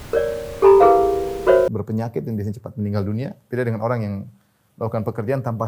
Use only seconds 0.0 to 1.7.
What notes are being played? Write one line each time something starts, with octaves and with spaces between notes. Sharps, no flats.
A#4 C#5 D5
G4 A4 G#5 A#5 B5
E4 G#4 A#4 B4 F5 F#5
F#4 A#4 C5 C#5 E5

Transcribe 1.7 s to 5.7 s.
berpenyakit dan biasanya cepat meninggal dunia. Beda dengan orang yang melakukan pekerjaan tanpa